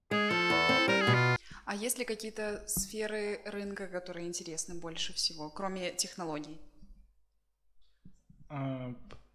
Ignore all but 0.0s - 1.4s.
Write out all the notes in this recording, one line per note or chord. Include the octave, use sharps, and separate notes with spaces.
G#3 G#4
F3 A4
E2
C4
G3 A#4
G#4
B2
F4